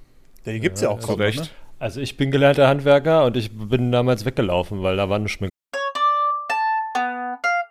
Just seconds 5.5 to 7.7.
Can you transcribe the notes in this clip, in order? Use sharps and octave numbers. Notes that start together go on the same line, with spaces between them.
C#5
D5
A5
B3
F5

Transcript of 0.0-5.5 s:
Ja, die gibt es ja, ja, auch kaum, recht. Ne? Also ich bin gelernter Handwerker und ich bin damals weggelaufen, weil da war nicht mehr